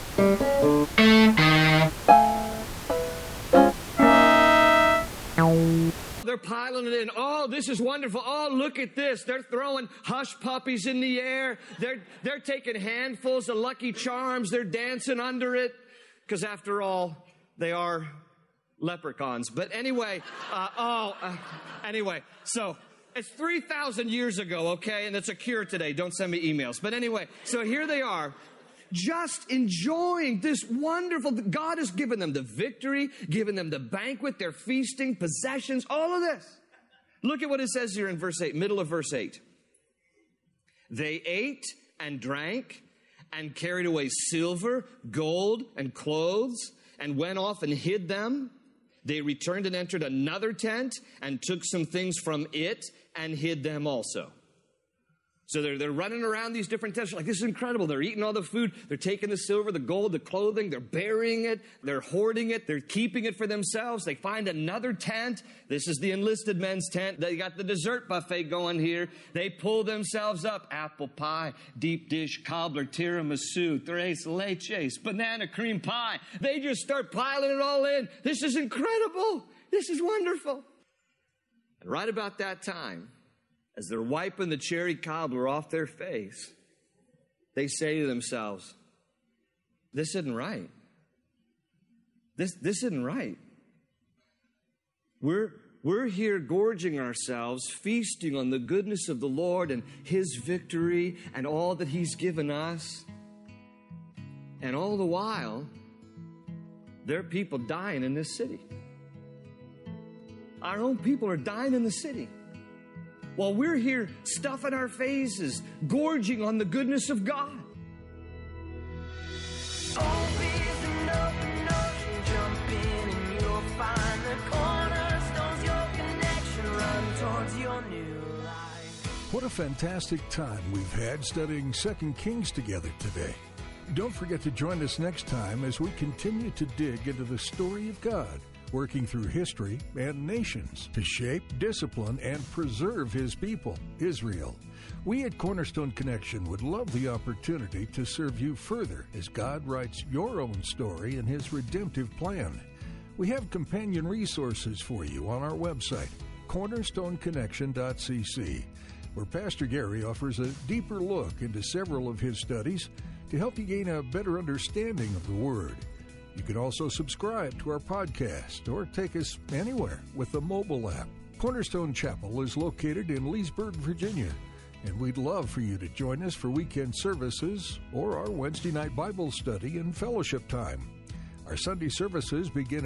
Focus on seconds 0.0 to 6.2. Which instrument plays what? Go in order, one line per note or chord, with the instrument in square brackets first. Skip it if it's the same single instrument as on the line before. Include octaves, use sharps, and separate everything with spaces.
[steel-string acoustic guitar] G3
C#4
D3
[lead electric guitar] A3
D#3
[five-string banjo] A3 F5 G#5
B4 E5
G#3 C#4 E4 F4 C5
[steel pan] A#3 C#4 [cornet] D#4 [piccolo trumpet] E5
[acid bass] E3